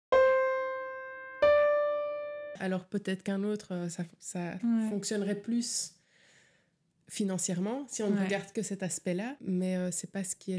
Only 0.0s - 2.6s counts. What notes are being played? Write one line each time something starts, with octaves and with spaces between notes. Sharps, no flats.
C5
D5